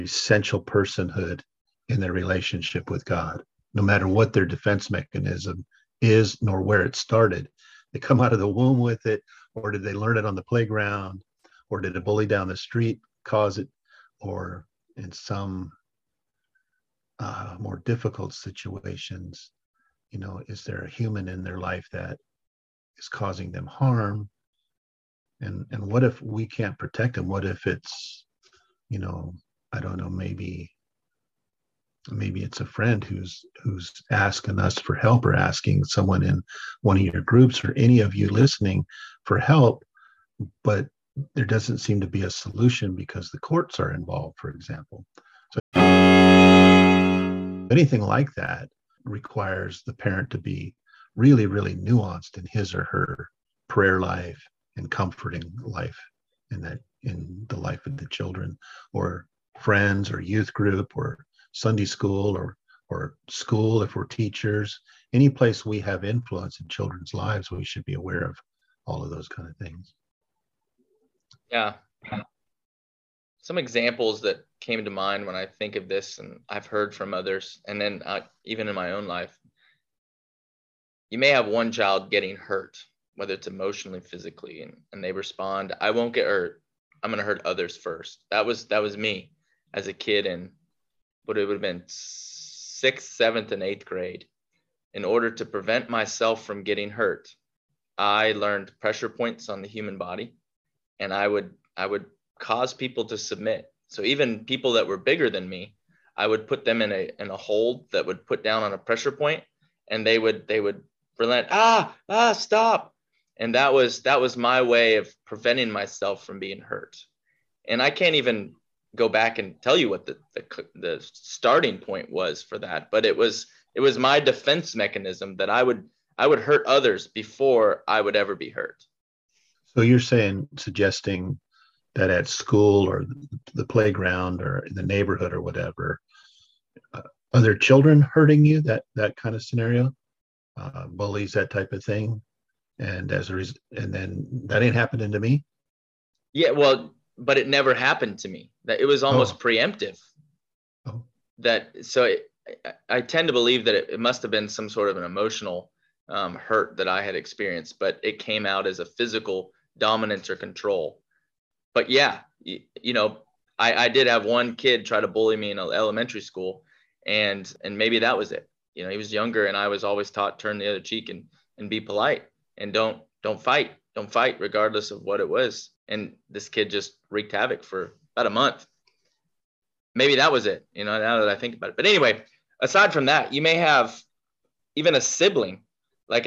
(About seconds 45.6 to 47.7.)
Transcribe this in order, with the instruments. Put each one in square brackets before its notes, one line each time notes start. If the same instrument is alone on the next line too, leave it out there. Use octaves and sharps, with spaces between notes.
[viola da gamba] F#2 G#4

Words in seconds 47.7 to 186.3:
anything like that requires the parent to be really, really nuanced in his or her prayer life and comforting life in that in the life of the children or friends or youth group or Sunday school or or school if we're teachers. Any place we have influence in children's lives we should be aware of all of those kind of things. Yeah some examples that came to mind when I think of this, and I've heard from others, and then uh, even in my own life. you may have one child getting hurt, whether it's emotionally, physically, and, and they respond, I won't get hurt. I'm gonna hurt others first. That was that was me as a kid in what it would have been sixth, seventh, and eighth grade. In order to prevent myself from getting hurt, I learned pressure points on the human body, and I would I would cause people to submit. So even people that were bigger than me, I would put them in a in a hold that would put down on a pressure point, and they would they would relent. Ah ah stop, and that was that was my way of preventing myself from being hurt. And I can't even go back and tell you what the, the the starting point was for that, but it was it was my defense mechanism that I would I would hurt others before I would ever be hurt. So you're saying suggesting that at school or the playground or in the neighborhood or whatever, uh, other children hurting you? That that kind of scenario, uh, bullies, that type of thing, and as a result, and then that ain't happening to me. Yeah, well, but it never happened to me. That it was almost oh. preemptive. Oh. That so it, I, I tend to believe that it, it, must have been some sort of an emotional um, hurt that I had experienced, but it came out as a physical dominance or control. But yeah, you, you know, I, I did have one kid try to bully me in elementary school, and and maybe that was it. You know, he was younger, and I was always taught turn the other cheek and and be polite and don't don't fight, don't fight regardless of what it was. And this kid just wreaked havoc for about a month. Maybe that was it. You know, now that I think about it. But anyway, aside from that, you may have even a sibling, like